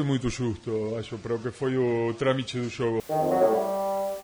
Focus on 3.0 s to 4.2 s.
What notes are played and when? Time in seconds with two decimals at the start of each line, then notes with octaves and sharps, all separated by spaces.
3.10 D#3
3.20 F2
3.30 F#3
3.41 A2
3.51 G3